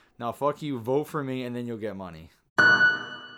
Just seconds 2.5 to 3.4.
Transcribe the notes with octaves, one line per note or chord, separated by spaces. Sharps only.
F#6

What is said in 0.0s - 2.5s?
"Now fuck you, vote for me, and then you'll get money."